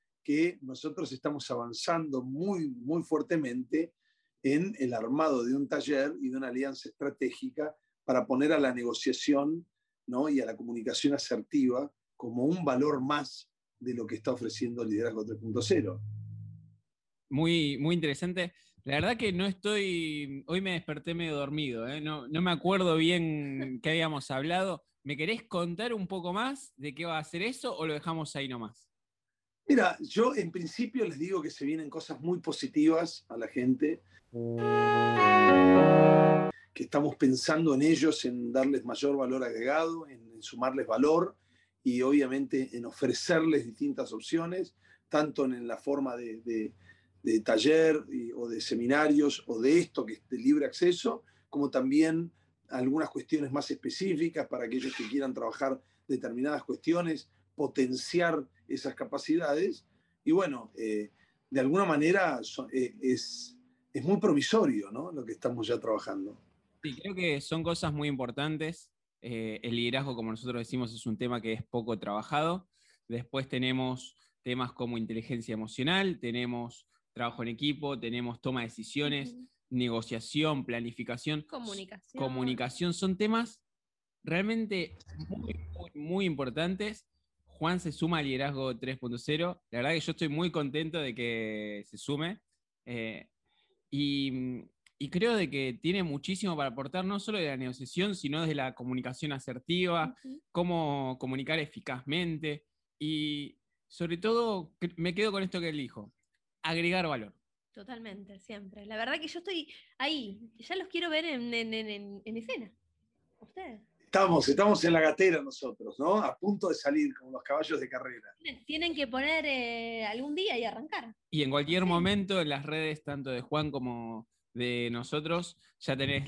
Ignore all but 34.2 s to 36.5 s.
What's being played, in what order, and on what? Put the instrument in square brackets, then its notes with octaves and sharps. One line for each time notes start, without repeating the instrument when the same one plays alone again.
[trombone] A#2
[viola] G#4
[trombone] A#2
[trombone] G#2 [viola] F#4
[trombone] F#2 [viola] C#4
[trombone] D#3 [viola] F#3